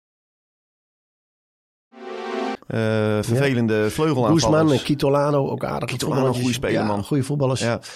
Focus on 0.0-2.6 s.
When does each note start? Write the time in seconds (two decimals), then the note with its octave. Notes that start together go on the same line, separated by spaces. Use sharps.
1.91 A3 A#3 C4 F#4 G4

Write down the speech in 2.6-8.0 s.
Eh, vervelende Guzman en vleugelaanvallers. Kitolano, ook aardig. Kitolano, goede speler, man. Goede voetballers. Ja.